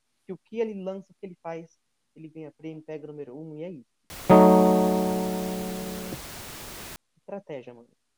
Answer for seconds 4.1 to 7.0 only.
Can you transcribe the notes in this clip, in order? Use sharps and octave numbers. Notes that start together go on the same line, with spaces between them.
F#3 A3 D#4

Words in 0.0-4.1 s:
que o que ele lança, o que ele faz, ele ganha prêmio, pega número um e é isso.